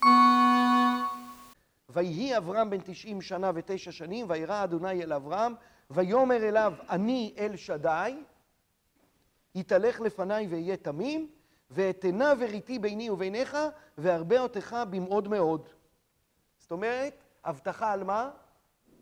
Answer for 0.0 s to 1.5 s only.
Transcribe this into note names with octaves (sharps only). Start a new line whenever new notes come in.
B3 C#6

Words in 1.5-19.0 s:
ויהי אברהם בן תשעים שנה ותשע שנים, וירא אדוני אל אברהם, ויאמר אליו, אני אל שדי, יתהלך לפניי ואהיה תמים, ואתנה וריתי ביני וביניך, והרבה אותך במאוד מאוד. זאת אומרת, הבטחה על מה?